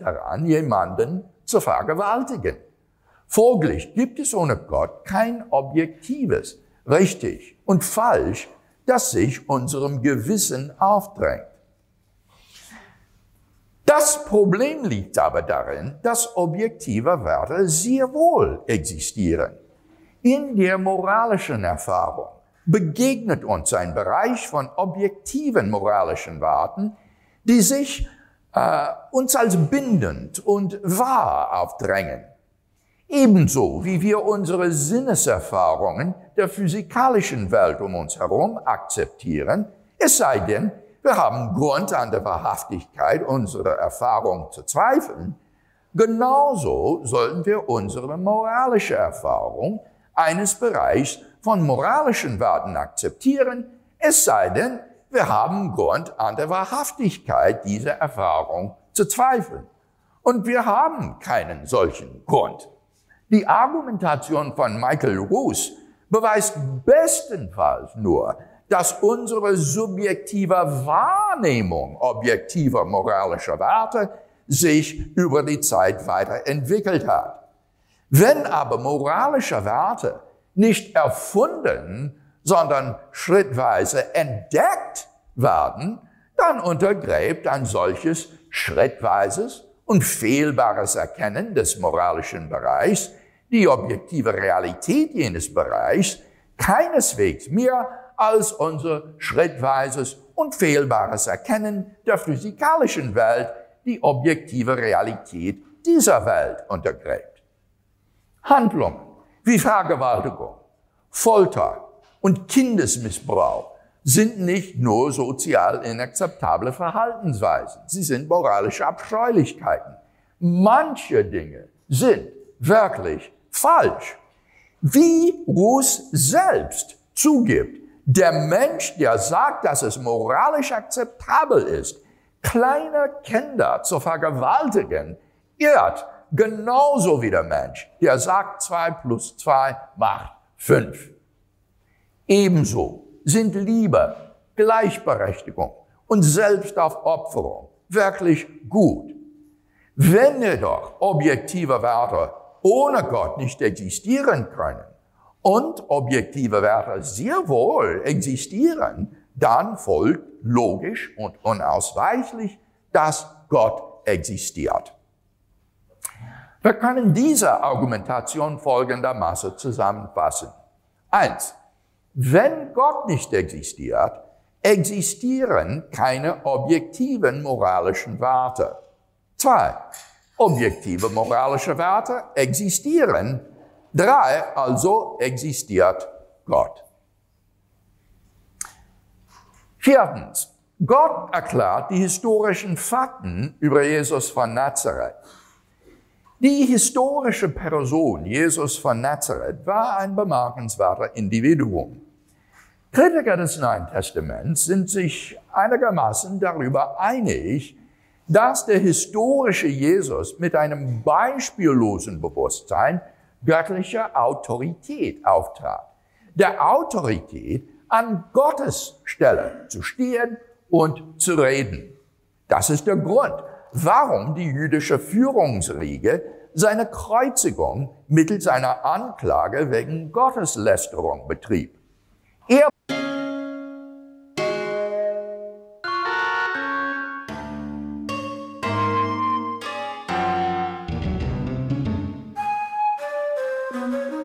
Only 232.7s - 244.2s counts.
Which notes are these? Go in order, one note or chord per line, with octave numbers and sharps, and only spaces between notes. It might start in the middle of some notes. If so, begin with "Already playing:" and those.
C#4 D#5 F5
G#3 F#4 D#5 C6
F4 C#6 F#6
F#4 A4 A#4
C#4 G6
D2
C#5
G#2 A#3 E5 C6
C#4 G#4 D5
F#2 F3 C4 F#5
E2 A#2
F1 D2 F#3
G1 C#2 G2 B2
C3
C#3 C#4 D4
F#2 G#3 A3
G#5
D5
C5
B3
C#5
D#4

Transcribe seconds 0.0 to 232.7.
daran, jemanden zu vergewaltigen. Folglich gibt es ohne Gott kein objektives, richtig und falsch, das sich unserem Gewissen aufdrängt. Das Problem liegt aber darin, dass objektive Werte sehr wohl existieren. In der moralischen Erfahrung begegnet uns ein Bereich von objektiven moralischen Werten, die sich äh, uns als bindend und wahr aufdrängen. Ebenso wie wir unsere Sinneserfahrungen der physikalischen Welt um uns herum akzeptieren, es sei denn, wir haben Grund an der Wahrhaftigkeit unserer Erfahrung zu zweifeln, genauso sollten wir unsere moralische Erfahrung eines Bereichs von moralischen Werten akzeptieren, es sei denn, wir haben Grund an der Wahrhaftigkeit dieser Erfahrung zu zweifeln. Und wir haben keinen solchen Grund. Die Argumentation von Michael Roos beweist bestenfalls nur, dass unsere subjektive Wahrnehmung objektiver moralischer Werte sich über die Zeit weiterentwickelt hat. Wenn aber moralische Werte nicht erfunden, sondern schrittweise entdeckt werden, dann untergräbt ein solches schrittweises und fehlbares Erkennen des moralischen Bereichs die objektive Realität jenes Bereichs keineswegs mehr als unser schrittweises und fehlbares Erkennen der physikalischen Welt die objektive Realität dieser Welt untergräbt. Handlungen wie Vergewaltigung, Folter und Kindesmissbrauch sind nicht nur sozial inakzeptable Verhaltensweisen, sie sind moralische Abscheulichkeiten. Manche Dinge sind wirklich falsch. Wie Ruß selbst zugibt, der Mensch, der sagt, dass es moralisch akzeptabel ist, kleine Kinder zu vergewaltigen, irrt genauso wie der Mensch, der sagt, zwei plus zwei macht fünf. Ebenso sind Liebe, Gleichberechtigung und Selbstaufopferung wirklich gut. Wenn jedoch objektive Werte ohne Gott nicht existieren können und objektive Werte sehr wohl existieren, dann folgt logisch und unausweichlich, dass Gott existiert. Wir können diese Argumentation folgendermaßen zusammenfassen. Eins. Wenn Gott nicht existiert, existieren keine objektiven moralischen Werte. Zwei. Objektive moralische Werte existieren. Drei, also existiert Gott. Viertens, Gott erklärt die historischen Fakten über Jesus von Nazareth. Die historische Person Jesus von Nazareth war ein bemerkenswerter Individuum. Kritiker des Neuen Testaments sind sich einigermaßen darüber einig, dass der historische Jesus mit einem beispiellosen Bewusstsein göttlicher Autorität auftrat. Der Autorität an Gottes Stelle zu stehen und zu reden. Das ist der Grund, warum die jüdische Führungsriege seine Kreuzigung mittels einer Anklage wegen Gotteslästerung betrieb. Er